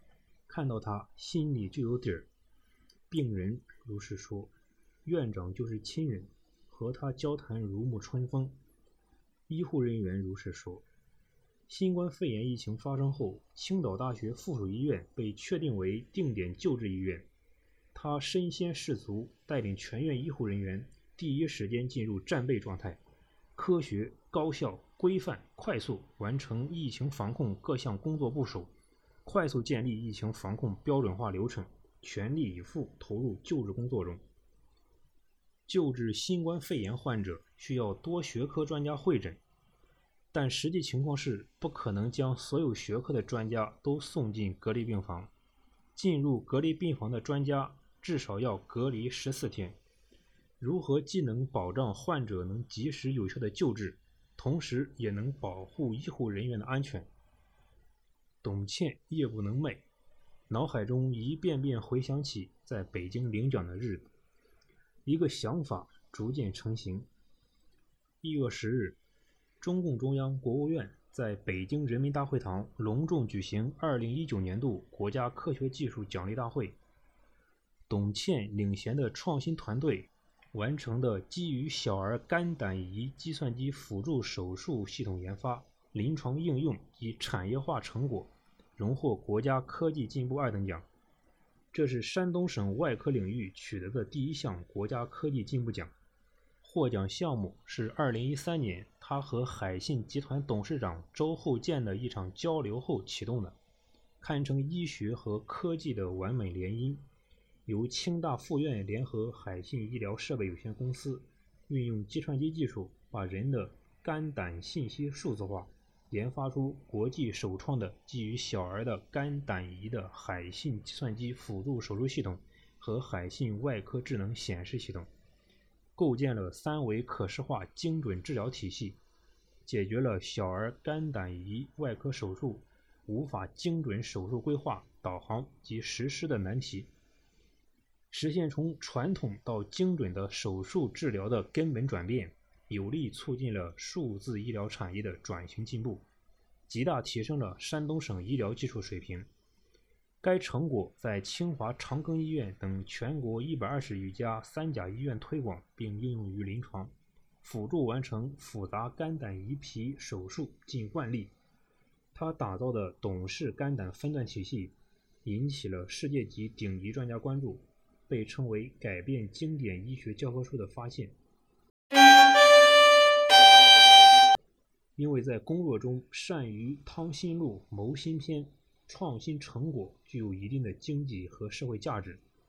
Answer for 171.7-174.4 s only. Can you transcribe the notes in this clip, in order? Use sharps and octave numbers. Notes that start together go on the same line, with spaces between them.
C#4 G5
D5
G5